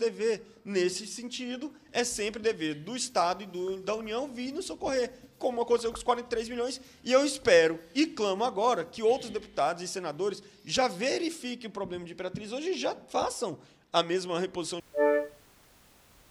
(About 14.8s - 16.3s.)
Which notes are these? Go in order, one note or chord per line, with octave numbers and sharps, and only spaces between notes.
D4 A4 D5